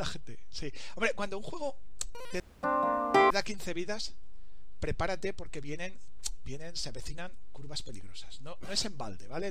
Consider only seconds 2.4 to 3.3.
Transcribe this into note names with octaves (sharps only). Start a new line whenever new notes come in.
C4 D4
A#3
E4 G4 C6